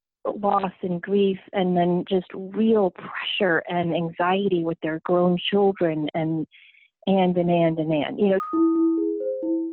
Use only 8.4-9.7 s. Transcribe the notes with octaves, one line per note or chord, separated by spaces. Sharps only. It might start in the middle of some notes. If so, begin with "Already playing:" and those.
Already playing: D#6
E4
E4
G#4
C5
E4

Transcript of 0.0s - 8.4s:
loss and grief and then just real pressure and anxiety with their grown children and and and and and and you know